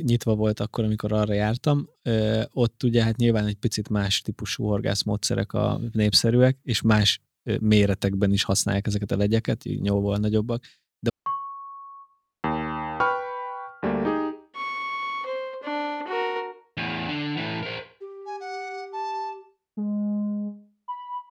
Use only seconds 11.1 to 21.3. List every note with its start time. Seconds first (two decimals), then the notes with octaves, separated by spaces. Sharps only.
11.26 C#6
12.44 D#2
13.00 B4 G5 B5 C#6 F6
13.83 D2 G3 A3 A#3
14.05 D#4 G4 G#4
14.55 C#6
15.26 C5
15.63 D4
16.07 F#4 A#4
16.77 E2 A2
17.09 D3
17.37 A2 E3
17.63 A#4 C5
18.01 G4
18.26 G#5
18.40 F#5
18.93 A5
19.77 G#3
20.88 B5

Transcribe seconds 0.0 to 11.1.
nyitva volt akkor, amikor arra jártam, ott ugye hát nyilván egy picit más típusú horgászmódszerek a népszerűek, és más méretekben is használják ezeket a legyeket, így jóval nagyobbak, de